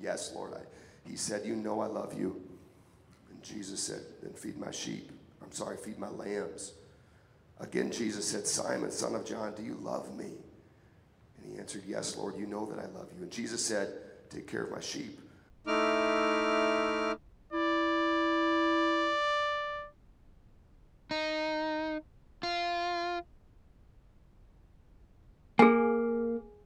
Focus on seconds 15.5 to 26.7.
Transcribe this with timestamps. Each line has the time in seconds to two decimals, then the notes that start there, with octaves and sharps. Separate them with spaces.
15.67 A3 D#4 E4 D6 F6
17.53 E4 D5
21.11 D#4
22.43 F4
25.59 A#3 G#4 G#5